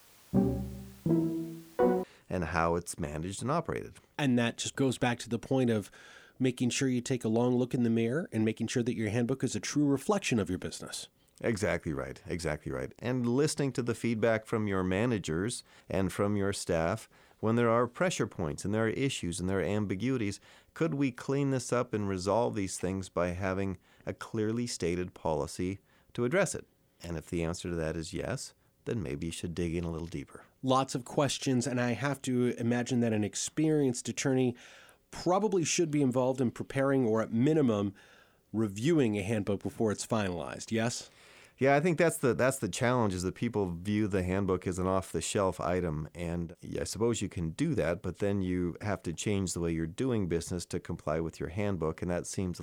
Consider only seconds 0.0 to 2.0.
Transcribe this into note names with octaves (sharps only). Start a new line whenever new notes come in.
C#2 B2 G3 C#4 G4
E3 A#3 E4
F#3 B3 F#4 B4